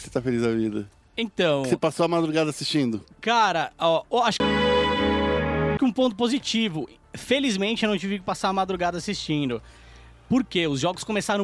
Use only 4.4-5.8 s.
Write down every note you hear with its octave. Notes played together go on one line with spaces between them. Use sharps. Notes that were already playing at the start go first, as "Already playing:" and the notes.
Already playing: D#2 D#3 G#3 C#4 B4
D#2 D#3 G#3 C#4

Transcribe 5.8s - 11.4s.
que um ponto positivo. Felizmente eu não tive que passar a madrugada assistindo. Porque os jogos começaram